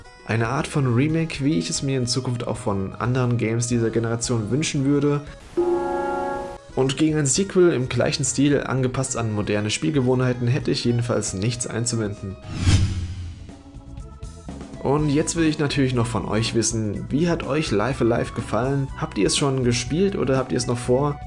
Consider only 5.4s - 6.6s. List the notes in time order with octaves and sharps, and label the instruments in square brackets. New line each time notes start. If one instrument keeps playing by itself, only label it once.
[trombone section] B2 F#3 C#4 [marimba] F4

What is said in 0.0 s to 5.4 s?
Eine Art von Remake, wie ich es mir in Zukunft auch von anderen Games dieser Generation wünschen würde,